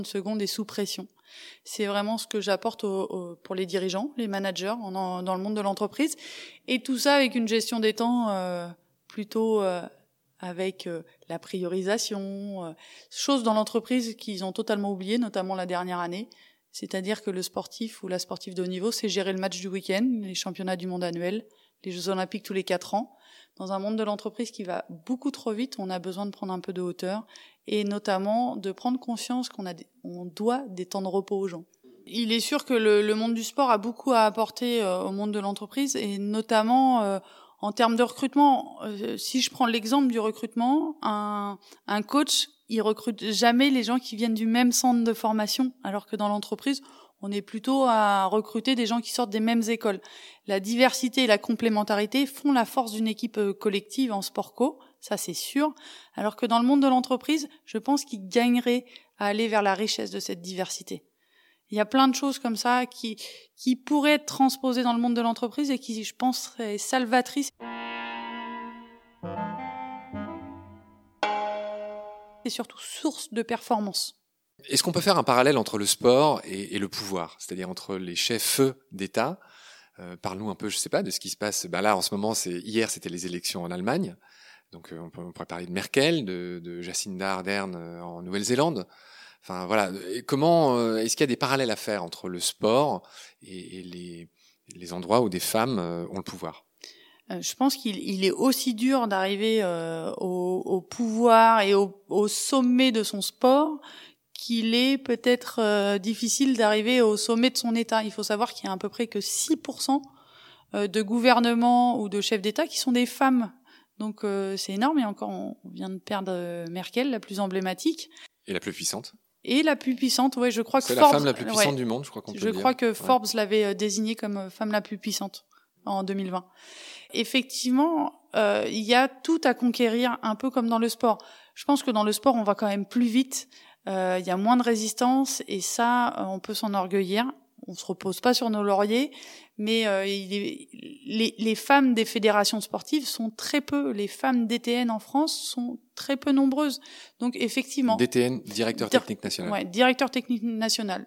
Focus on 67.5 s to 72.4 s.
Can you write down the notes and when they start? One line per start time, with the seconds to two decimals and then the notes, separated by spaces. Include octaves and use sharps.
67.61 G2 A#2 A#3 E4 B5
69.23 G2 F3
69.36 G#3 A5
69.58 C4
70.13 F#2 G#3
70.27 E4
71.23 G#3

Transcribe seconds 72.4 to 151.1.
et surtout source de performance. Est-ce qu'on peut faire un parallèle entre le sport et, le pouvoir, c'est-à-dire entre les chefs d'État? Euh, Parle-nous un peu, je sais pas, de ce qui se passe. Ben là, en ce moment, c'est hier, c'était les élections en Allemagne. Donc, euh, on, peut, pourrait parler de Merkel, de, Jacinda Ardern euh, en Nouvelle-Zélande. Enfin, voilà. comment est-ce qu'il y a des parallèles à faire entre le sport et les les endroits où des femmes euh, ont le pouvoir euh, je pense qu'il est aussi dur d'arriver euh, au, pouvoir et au, sommet de son sport qu'il est peut-être euh, difficile d'arriver au sommet de son État. Il faut savoir qu'il y a à peu près que 6% euh, de gouvernements ou de chefs d'État qui sont des femmes. Donc euh, c'est énorme et encore on vient de perdre Merkel, la plus emblématique. Et la plus puissante et la plus puissante, ouais, je crois que c'est la femme la plus puissante du monde, je crois qu'on peut Je crois que Forbes l'avait désignée comme femme la plus puissante en 2020. Effectivement, euh, il y a tout à conquérir, un peu comme dans le sport. Je pense que dans le sport, on va quand même plus vite. Euh, il y a moins de résistance et ça, euh, on peut s'enorgueillir. On se repose pas sur nos lauriers, mais les, les, femmes des fédérations sportives sont très peu. Les femmes DTN en France sont très peu nombreuses. Donc effectivement. DTN, directeur technique national. Ouais, directeur technique national.